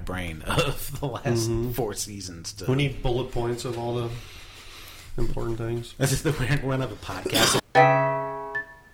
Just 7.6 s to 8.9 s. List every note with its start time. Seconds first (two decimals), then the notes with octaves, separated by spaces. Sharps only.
7.75 C#3 B4 E5 G5 A6
8.55 A6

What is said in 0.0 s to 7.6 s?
brain of the last four seasons. To, We need bullet points of all the important things. this is the we're gonna have a podcast.